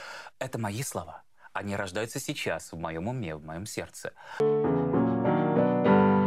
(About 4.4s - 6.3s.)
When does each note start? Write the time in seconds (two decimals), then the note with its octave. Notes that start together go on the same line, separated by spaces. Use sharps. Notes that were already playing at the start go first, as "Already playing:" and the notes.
Already playing: D3 A3
4.64 E2 C#3 E3
4.93 A#2 F#3 A#3 C#4
5.24 D#3 F#3 A#3 D4
5.55 B2 F#3 B3 D4
5.84 G2 D3 G3 B3